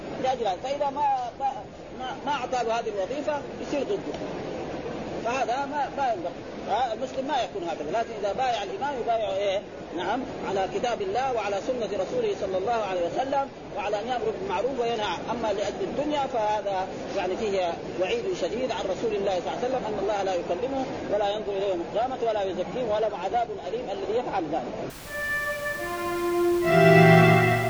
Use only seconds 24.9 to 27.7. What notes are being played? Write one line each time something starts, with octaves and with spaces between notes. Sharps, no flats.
D5
F4
A#2 E3 F#4 G4 E5 F5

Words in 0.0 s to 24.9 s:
لأجل هذا. فإذا ما ما ما اعطى له هذه الوظيفة يصير ضده. فهذا ما ما ينبغي. المسلم ما يكون هكذا. لكن إذا بايع الإمام يبايع إيه؟ نعم على كتاب الله وعلى سنة رسوله صلى الله عليه وسلم وعلى أن يأمر بالمعروف وينهى أما لأجل الدنيا فهذا يعني فيه وعيد شديد عن رسول الله صلى الله عليه وسلم أن الله لا يكلمه ولا ينظر اليه يوم القيامة ولا يزكيه ولا عذاب أليم الذي يفعل ذلك.